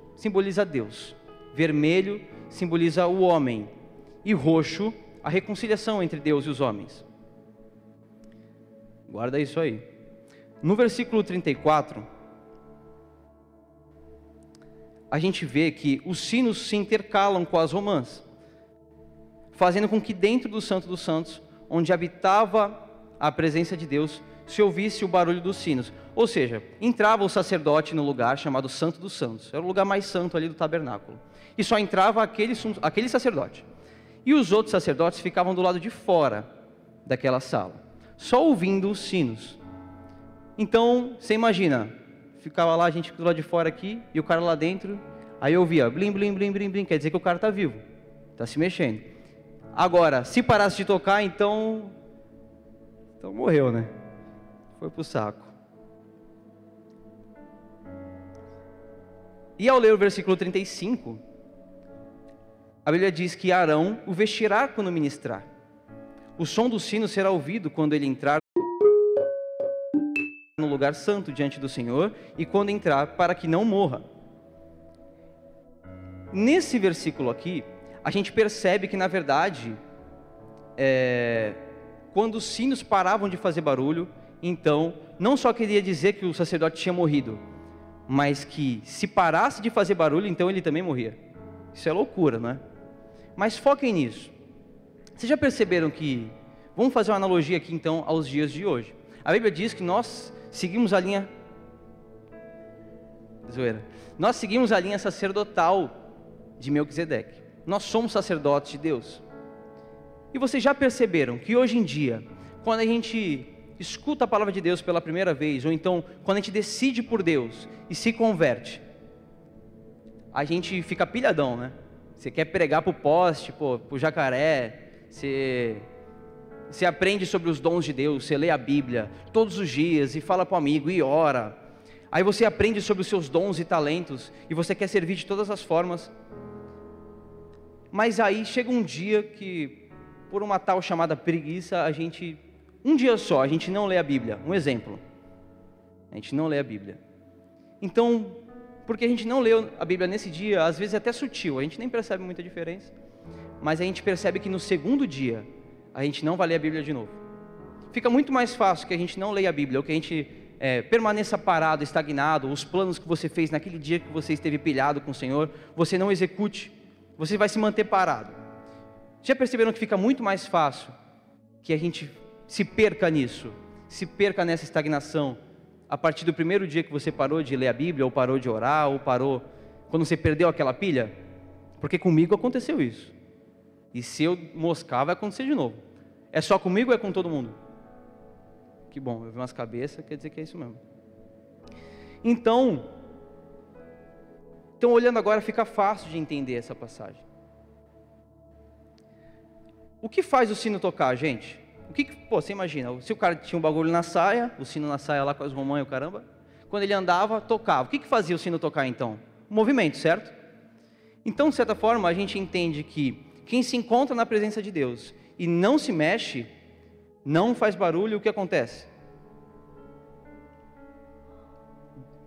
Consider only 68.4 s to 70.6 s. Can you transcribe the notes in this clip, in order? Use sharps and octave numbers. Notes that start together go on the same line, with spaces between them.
F4
G#4
C#5
C#5
D4
E7